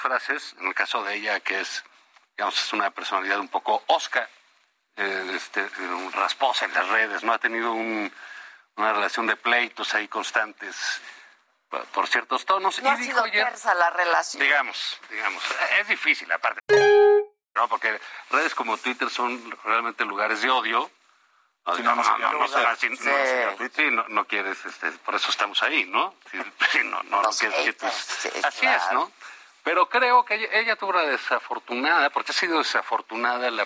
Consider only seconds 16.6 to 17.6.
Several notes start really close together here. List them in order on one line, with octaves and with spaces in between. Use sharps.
G#4 A#5 G#5 G5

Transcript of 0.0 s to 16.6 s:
frases, en el caso de ella, que es, digamos, es una personalidad un poco osca, eh, este, eh, rasposa en las redes, ¿no? Ha tenido un- una relación de pleitos ahí constantes por, ciertos tonos. No y ha dijo sido ayer, tersa la relación. digamos, digamos, es difícil aparte,